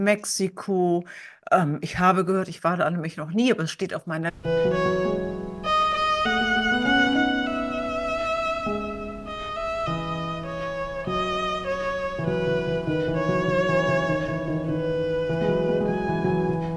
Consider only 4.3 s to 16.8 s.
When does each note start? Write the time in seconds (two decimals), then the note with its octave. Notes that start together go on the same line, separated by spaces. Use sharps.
4.45 E3 B4
4.65 F#3
4.74 C#5
4.85 F#3
5.05 G#3
5.65 D#5
5.95 D#5
6.25 A3 F#5
6.41 A3
6.55 A3
6.71 B3
6.85 C#4 F#5
6.96 B3
7.06 C#4
7.15 D#4 F#5
7.46 E5
8.66 G#3
9.27 D#5
9.57 E5
9.87 E3 D#5
10.47 C#5
11.07 F#3 D#5
11.67 C#5
12.19 E3
12.27 F#3 B4
12.47 E3
12.67 E3
12.87 D#3 B4
13.08 E3
13.18 C#5
13.28 F#3
13.48 F#3
13.68 E3
13.88 E3
14.08 D#3
14.28 E3
14.48 D#3
14.68 D#3 B4
15.29 E3
15.41 G#3
15.48 F#3
15.69 G#3
15.80 G#3
15.88 F#3 G#5
16.08 E3
16.24 F#3
16.29 E3
16.49 E3